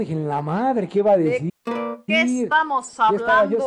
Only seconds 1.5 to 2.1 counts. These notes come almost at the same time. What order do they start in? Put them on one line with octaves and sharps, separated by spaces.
A#3 B4 D5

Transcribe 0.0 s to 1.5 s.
Dije, en la madre, ¿qué va a ¿De decir?